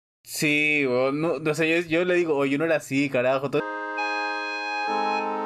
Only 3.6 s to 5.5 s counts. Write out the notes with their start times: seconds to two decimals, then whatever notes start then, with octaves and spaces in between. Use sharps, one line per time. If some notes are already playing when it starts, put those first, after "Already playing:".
Already playing: D#4 G#4 C5
3.97 G#5
4.86 G#3 C4 D#4 A4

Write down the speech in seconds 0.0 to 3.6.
Sí, weón, no, no sé, yo, yo le digo, oye, no era así, carajo, todo